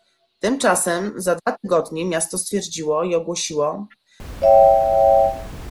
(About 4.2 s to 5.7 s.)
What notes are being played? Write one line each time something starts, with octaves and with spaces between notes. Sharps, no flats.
C#5 E5 G5